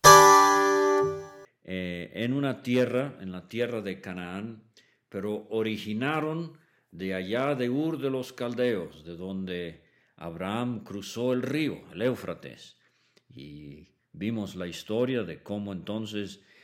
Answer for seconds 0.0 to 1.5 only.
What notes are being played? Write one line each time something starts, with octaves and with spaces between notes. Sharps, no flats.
D4 G4 B4 G#5 D6